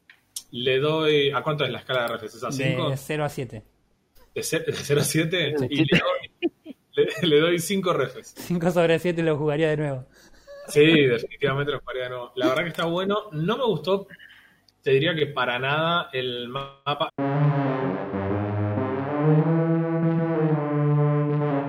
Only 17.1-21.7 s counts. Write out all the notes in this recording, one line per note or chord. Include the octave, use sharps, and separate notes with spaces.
C#3
D3
C#3
C3
F#2
G2
G2
G#2
C3
C#3
D3
D#3
E3
E3
E3
D#3
D3
D3
D3
C#3